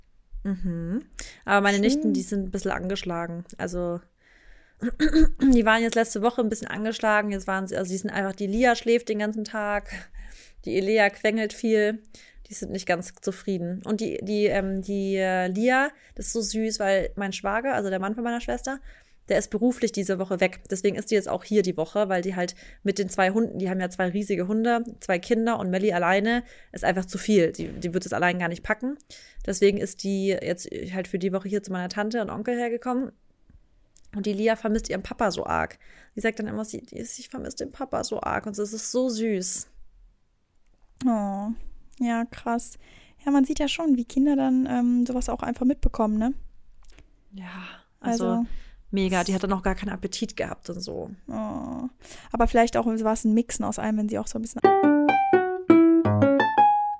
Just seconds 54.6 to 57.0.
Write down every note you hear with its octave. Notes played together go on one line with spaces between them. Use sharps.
G4
D4
G5
F#4
E4
G#2
C#4
A5
G#5